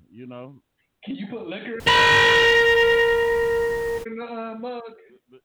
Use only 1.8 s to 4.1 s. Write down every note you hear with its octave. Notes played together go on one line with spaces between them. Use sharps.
A#4 B5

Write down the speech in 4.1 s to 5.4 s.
in the uh, mug? but,